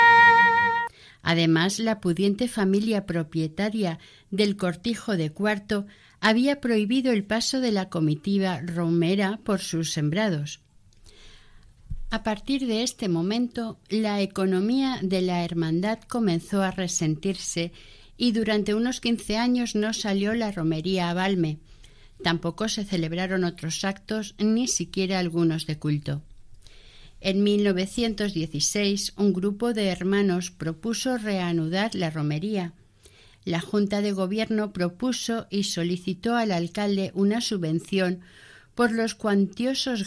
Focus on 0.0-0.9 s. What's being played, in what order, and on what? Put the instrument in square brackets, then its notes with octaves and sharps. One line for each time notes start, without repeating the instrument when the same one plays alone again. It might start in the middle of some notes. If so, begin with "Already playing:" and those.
Already playing: [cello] A#4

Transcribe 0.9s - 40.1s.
Además, la pudiente familia propietaria del cortijo de cuarto había prohibido el paso de la comitiva romera por sus sembrados. A partir de este momento, la economía de la hermandad comenzó a resentirse y durante unos quince años no salió la romería a Valme, Tampoco se celebraron otros actos, ni siquiera algunos de culto. En 1916, un grupo de hermanos propuso reanudar la romería. La Junta de Gobierno propuso y solicitó al alcalde una subvención por los cuantiosos